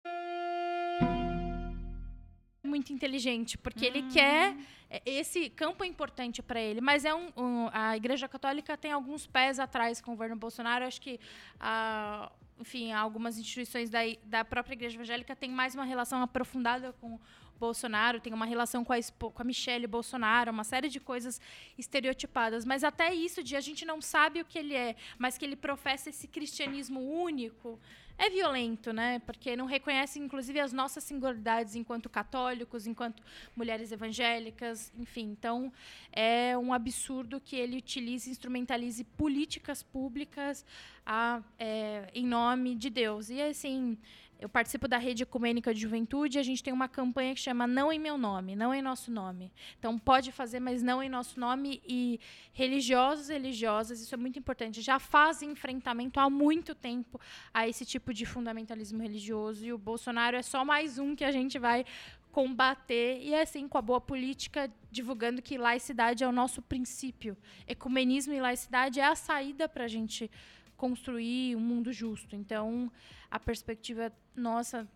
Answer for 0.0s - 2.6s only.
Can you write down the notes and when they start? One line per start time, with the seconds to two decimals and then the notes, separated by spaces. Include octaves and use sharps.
0.05 F4
1.00 E1 F3 B3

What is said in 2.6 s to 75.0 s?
muito inteligente, porque ele uhum. quer é, esse campo é importante para ele, mas é um, um, a Igreja Católica tem alguns pés atrás com o governo Bolsonaro. Acho que a, enfim, algumas instituições da, da própria Igreja Evangélica têm mais uma relação aprofundada com Bolsonaro, tem uma relação com a, com a Michelle Bolsonaro, uma série de coisas estereotipadas. Mas até isso de a gente não sabe o que ele é, mas que ele professa esse cristianismo único, é violento, né? Porque não reconhece, inclusive, as nossas singularidades enquanto católicos, enquanto mulheres evangélicas, enfim. Então, é um absurdo que ele utilize, instrumentalize políticas públicas a, é, em nome de Deus. E, assim, eu participo da rede ecumênica de juventude e a gente tem uma campanha que chama Não em Meu Nome, Não em Nosso Nome. Então, pode fazer, mas não em nosso nome. E religiosos religiosas, isso é muito importante, já fazem enfrentamento há muito tempo a esse tipo de fundamentalismo religioso. E o Bolsonaro é só mais um que a gente vai combater. E assim, com a boa política, divulgando que laicidade é o nosso princípio. Ecumenismo e laicidade é a saída para a gente construir um mundo justo. Então, a perspectiva nossa